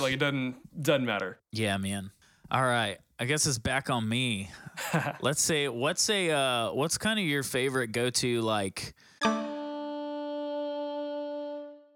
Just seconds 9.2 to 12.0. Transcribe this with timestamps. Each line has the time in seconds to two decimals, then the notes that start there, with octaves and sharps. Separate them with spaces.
9.22 A3 D4 D6 G#6